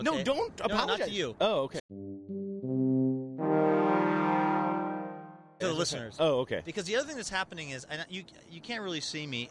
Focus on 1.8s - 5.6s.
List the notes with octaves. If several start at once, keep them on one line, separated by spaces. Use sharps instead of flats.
G2
G3
C3
D#3 F3 G3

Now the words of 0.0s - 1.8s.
No, don't No, not apologize. to you. Oh, okay.